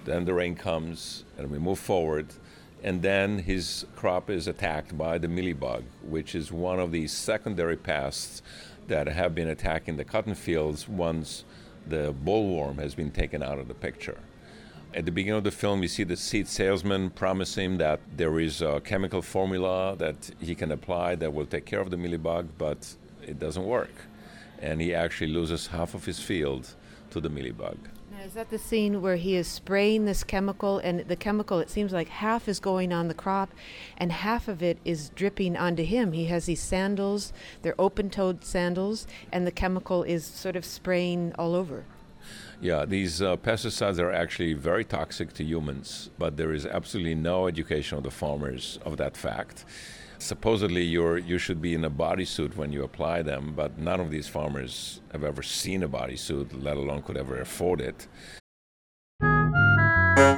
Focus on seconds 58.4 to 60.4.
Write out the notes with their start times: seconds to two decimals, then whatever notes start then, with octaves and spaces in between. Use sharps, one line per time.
59.22 A#1 D#3 B3 G#4
59.55 G#2 D3 F5
59.77 E4
59.96 F#2
60.17 C#3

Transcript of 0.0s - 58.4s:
Then the rain comes and we move forward. And then his crop is attacked by the mealybug, which is one of these secondary pests that have been attacking the cotton fields once the bollworm has been taken out of the picture. At the beginning of the film, you see the seed salesman promising that there is a chemical formula that he can apply that will take care of the mealybug, but it doesn't work. And he actually loses half of his field to the mealybug. Now, is that the scene where he is spraying this chemical, and the chemical, it seems like half is going on the crop, and half of it is dripping onto him? He has these sandals, they're open toed sandals, and the chemical is sort of spraying all over. Yeah, these uh, pesticides are actually very toxic to humans, but there is absolutely no education of the farmers of that fact. supposedly you're you should be in a bodysuit when you apply them, but none of these farmers have ever seen a bodysuit, let alone could ever afford it.